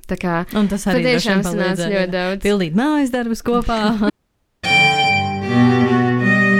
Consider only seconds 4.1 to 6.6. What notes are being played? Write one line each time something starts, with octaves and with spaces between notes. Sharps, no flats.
D3 G5
G2
B2 G4
F#4
G3 D#5